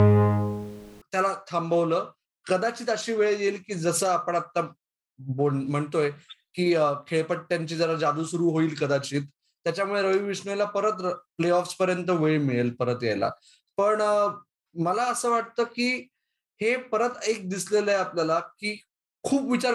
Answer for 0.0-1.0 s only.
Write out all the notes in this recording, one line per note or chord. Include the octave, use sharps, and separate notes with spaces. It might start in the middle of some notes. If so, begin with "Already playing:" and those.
Already playing: G#2 G#3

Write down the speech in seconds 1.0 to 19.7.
त्याला थांबवलं. कदाचित अशी वेळ येईल की जसं आपण आता बोल म्हणतोय की खेळपट्ट्यांची जरा जादू सुरू होईल कदाचित. त्याच्यामुळे रवी विष्णूला परत प्ले ऑफ पर्यंत वेळ मिळेल परत यायला. पण मला असं वाटतं की हे परत एक दिसलेलं आहे आपल्याला की खूप विचार